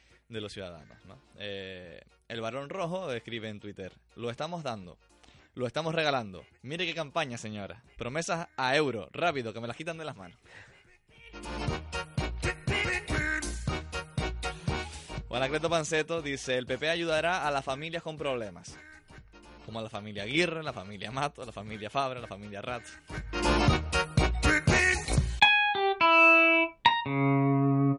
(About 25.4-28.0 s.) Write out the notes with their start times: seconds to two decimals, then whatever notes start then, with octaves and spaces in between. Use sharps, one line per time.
25.42 G#5
25.75 G4
26.01 E4
26.86 A#5
27.06 C#3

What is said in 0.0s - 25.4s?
los ciudadanos, ¿no? Eh, el varón rojo escribe en Twitter, lo estamos dando. Lo estamos regalando. Mire qué campaña, señora. Promesas a euro. Rápido, que me las quitan de las manos. Juan Acreto Panceto dice, el PP ayudará a las familias con problemas. Como a la familia Aguirre, la familia Mato, la familia Fabra, la familia Rat.